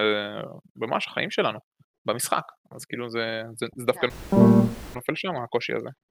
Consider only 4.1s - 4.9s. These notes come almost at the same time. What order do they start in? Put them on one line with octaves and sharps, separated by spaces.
G3 A#2 A3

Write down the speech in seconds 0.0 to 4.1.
ממש החיים שלנו, במשחק. אז כאילו זה, זה, זה דווקא כן.